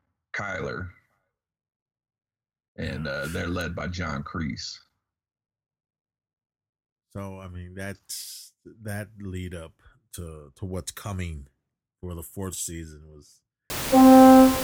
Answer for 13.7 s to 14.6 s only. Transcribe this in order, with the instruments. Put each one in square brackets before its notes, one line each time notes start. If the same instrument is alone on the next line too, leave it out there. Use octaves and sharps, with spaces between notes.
[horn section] C4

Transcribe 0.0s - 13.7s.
Kyler. And uh, they're led by John Kreese. So I mean that's that lead up to to what's coming for the fourth season was.